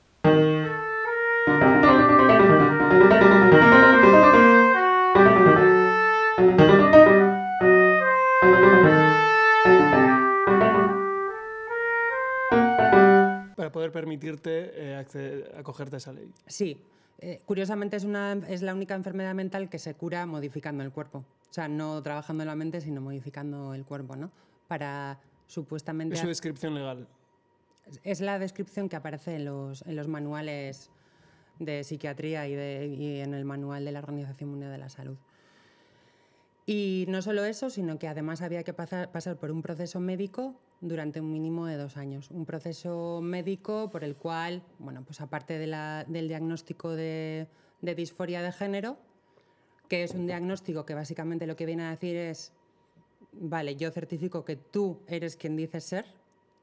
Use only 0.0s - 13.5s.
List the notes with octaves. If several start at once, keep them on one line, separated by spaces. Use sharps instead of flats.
D#3
A4
A#4
D3
C3
D3
D4
C4 G4
D4
D4
C4
A3
G3
D#3
D3
A#4
D3
F#3
G3
A3 A#4
G3
G3
F#3
D#3 A#4
A#3
C4
C4
A#3 C5
G3
D#4
D4
A#3
F#4
G3 G4
A3
F#3
D#3
F#3 A4
F#3
F#3
D#3
G3
D4 D#5
D#4
G3
F#5
F#3 D#5
C5
F#3
F#3
G3
F#3
D#3 A4
F#3
D3
C3
G4
G3 F#4
A3
G3
G4
A4
A#4
C5
A#3 F#5
A3
G3